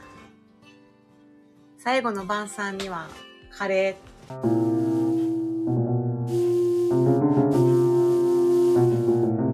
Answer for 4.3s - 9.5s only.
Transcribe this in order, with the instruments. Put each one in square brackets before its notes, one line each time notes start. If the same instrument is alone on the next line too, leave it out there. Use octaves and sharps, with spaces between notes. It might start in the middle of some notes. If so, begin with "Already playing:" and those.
Already playing: [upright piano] C3
[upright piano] A#2 [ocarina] E4
[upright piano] B2
A#2
B2
[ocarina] F4
[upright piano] C3
C#3
D3
C#3
[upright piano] C3 [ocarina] F4
[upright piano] B2
A#2
A#2
A2
C3